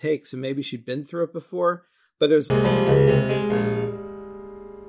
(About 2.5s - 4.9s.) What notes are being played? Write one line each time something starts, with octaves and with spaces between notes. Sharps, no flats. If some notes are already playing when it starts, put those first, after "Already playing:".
Already playing: C2 C3 G#3 A#3
F3 G3
C#2
C3
G#3
A#1